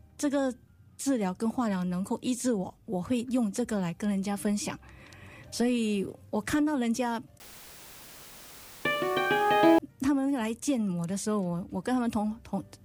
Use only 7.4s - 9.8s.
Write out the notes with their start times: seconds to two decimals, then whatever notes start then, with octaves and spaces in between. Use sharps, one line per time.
8.85 D5
9.02 F#4
9.17 G5
9.30 G#4
9.50 D#5
9.63 E4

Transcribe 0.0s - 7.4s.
这个。治疗跟化疗能够医治我，我会用这个来跟人家分享。所以我看到人家